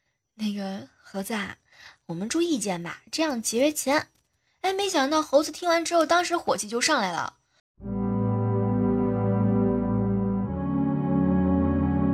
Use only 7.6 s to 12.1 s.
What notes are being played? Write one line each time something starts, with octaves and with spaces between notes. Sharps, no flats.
A1 A2 G3 B3
E2 D3 F#3 A3 C#4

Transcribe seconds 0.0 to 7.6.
那个猴子，啊，我们住一间吧，这样节约钱。哎，没想到猴子听完之后，当时火气就上来了，